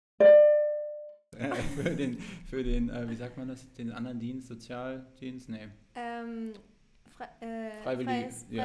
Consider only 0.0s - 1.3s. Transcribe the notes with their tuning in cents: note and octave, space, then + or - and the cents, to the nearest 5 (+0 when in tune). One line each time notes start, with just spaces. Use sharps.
D5 +25